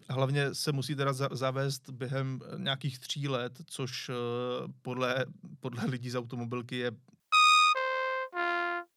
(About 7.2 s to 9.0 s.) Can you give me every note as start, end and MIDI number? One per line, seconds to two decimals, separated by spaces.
7.33 7.74 87
7.75 8.24 72
8.35 8.79 65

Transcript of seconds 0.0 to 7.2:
Hlavně se musí teda zavést během nějakých tří let, což eh, podle, podle lidí z automobilky je